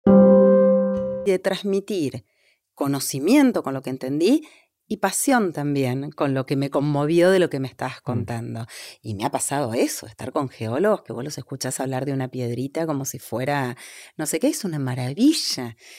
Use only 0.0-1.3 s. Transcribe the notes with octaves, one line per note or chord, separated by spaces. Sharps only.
G3 C5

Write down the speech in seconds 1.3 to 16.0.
de transmitir conocimiento con lo que entendí y pasión también con lo que me conmovió de lo que me estabas mm. contando. Y me ha pasado eso, estar con geólogos que vos los escuchás hablar de una piedrita como si fuera, no sé qué, es una maravilla.